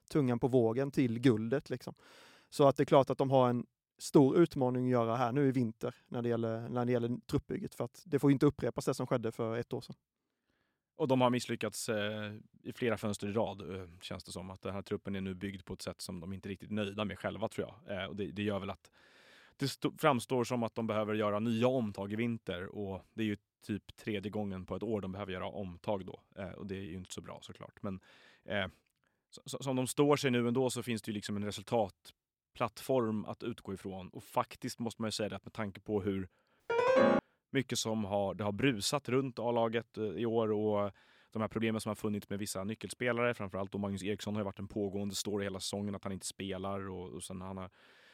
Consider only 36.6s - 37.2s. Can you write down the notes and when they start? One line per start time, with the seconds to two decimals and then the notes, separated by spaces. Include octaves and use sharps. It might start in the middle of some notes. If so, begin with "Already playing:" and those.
36.70 A#4
36.78 B4
36.87 C5
36.95 A#2 F3 G#3 C4 C#5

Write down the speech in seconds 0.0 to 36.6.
tungan på vågen till guldet. Liksom. Så att det är klart att de har en stor utmaning att göra här nu i vinter när det gäller, när det gäller truppbygget för att det får inte upprepas det som skedde för ett år sedan. Och de har misslyckats eh, i flera fönster i rad, eh, känns det som. Att den här truppen är nu byggd på ett sätt som de inte är riktigt nöjda med själva, tror jag. Eh, och det, det, gör väl att det framstår som att de behöver göra nya omtag i vinter. Och det är ju typ tredje gången på ett år de behöver göra omtag då. Eh, och det är ju inte så bra såklart. Men eh, så, som de står sig nu ändå så finns det ju liksom en plattform att utgå ifrån. Och faktiskt måste man ju säga det att med tanke på hur